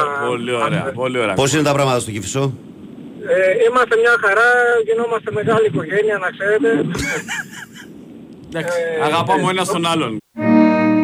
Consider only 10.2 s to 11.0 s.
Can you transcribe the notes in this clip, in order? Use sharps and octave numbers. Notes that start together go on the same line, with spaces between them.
A#2 G3 A#3 D#4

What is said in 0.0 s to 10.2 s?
ωραία, πολύ ωραία, πολύ ωραία. Πώς είναι τα πράγματα στο Κυφισό. Ε, είμαστε μια χαρά, γινόμαστε μεγάλη οικογένεια να ξέρετε. Εντάξει, Ε, Αγαπάμε ο ε, ένας τον άλλον.